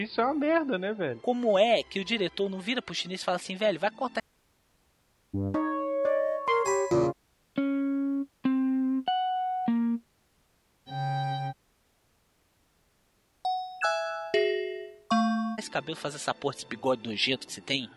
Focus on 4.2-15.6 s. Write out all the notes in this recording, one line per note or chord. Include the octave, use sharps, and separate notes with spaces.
G2
D#4 C#5
D5 D#5
A#4 C6
G4 G#5 B5
E2 A#2 C#3 F4
C#4
C4
F#5
A#3
C#3 G5
F#5
E5 G#5 E6 F#6 G#6 E7
F#4 G#4 E5 A#6
A3 F5 C#6